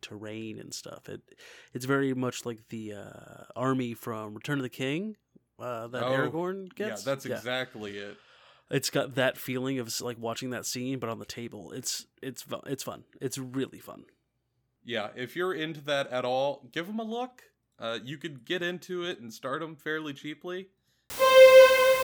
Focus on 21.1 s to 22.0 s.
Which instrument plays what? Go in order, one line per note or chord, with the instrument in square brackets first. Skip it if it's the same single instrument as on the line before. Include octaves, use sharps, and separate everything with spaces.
[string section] C5